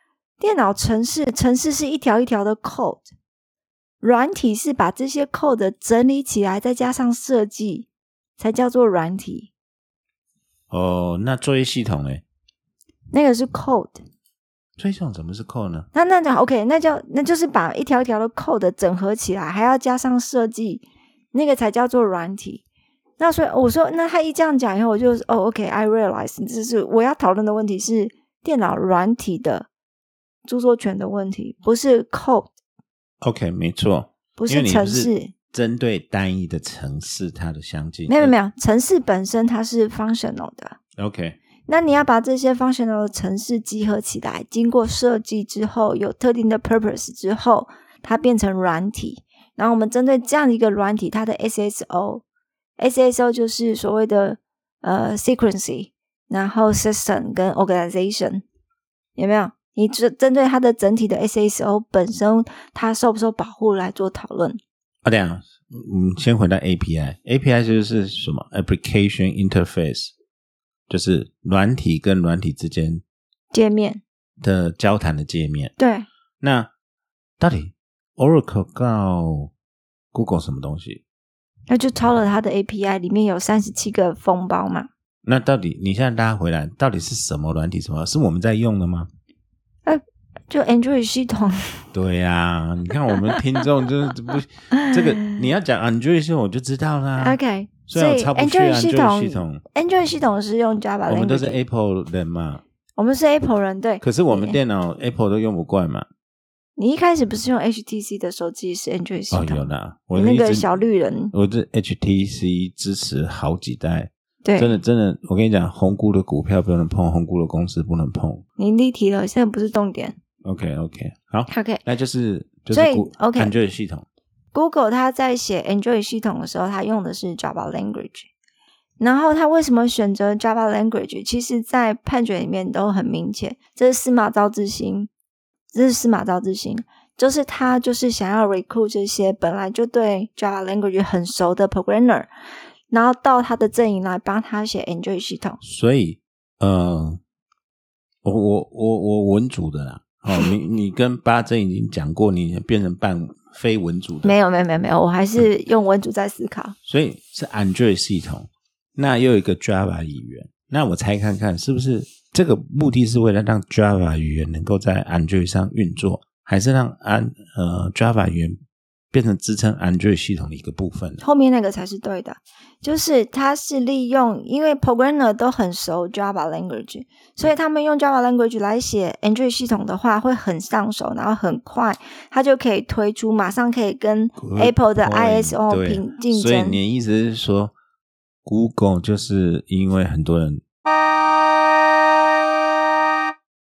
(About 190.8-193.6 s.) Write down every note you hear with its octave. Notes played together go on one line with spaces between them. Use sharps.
D#4 D#5 G5 A#5 D6 D#6